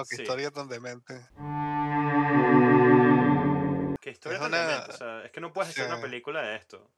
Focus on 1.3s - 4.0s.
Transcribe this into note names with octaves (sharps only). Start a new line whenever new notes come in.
D3
B2
F#1